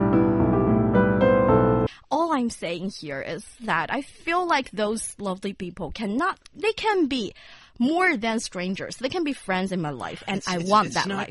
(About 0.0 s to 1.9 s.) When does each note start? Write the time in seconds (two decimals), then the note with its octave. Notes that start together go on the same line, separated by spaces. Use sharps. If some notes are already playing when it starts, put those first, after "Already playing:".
Already playing: B1 A2 G3 D4 E4
0.13 B3 E4
0.40 B1
0.53 G4
0.67 A2
0.94 G3 B4
1.21 B3 C5
1.48 B1 A4